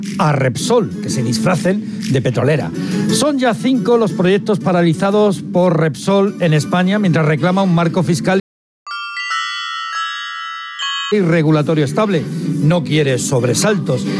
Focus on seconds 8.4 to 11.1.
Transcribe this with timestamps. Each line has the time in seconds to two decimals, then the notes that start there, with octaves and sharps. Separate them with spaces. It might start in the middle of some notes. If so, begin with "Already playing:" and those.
8.87 D6 F6
9.17 B6 F7
9.30 E6 F#6 A#6
9.93 E6 G#6
10.79 C#6 G#6 F#7 G7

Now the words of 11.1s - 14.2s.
y regulatorio estable. No quiere sobresaltos.